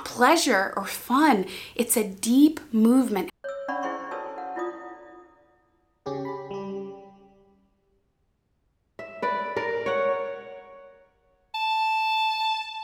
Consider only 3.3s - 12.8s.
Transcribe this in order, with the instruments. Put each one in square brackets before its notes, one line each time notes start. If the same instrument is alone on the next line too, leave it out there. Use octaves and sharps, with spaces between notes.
[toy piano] C#5 E6
C#4 D4 D5 F#5 B5 C#6
E4 G#4 C5 G5 C6 C#6
F#4 A4 B4 C#5 A5 E6
F#5
E4 F4 D5 D#6
[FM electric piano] C#3 C#4 G4 G#4
B5
G3 G4
[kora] E5
B4 D5
A#4 D5
C#5 F#5
[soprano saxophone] A5